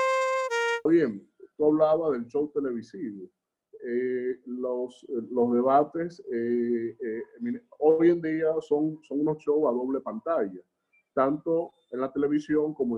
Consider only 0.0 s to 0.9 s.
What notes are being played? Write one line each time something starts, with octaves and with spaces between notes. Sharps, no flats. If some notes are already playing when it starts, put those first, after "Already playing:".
Already playing: C5
A#4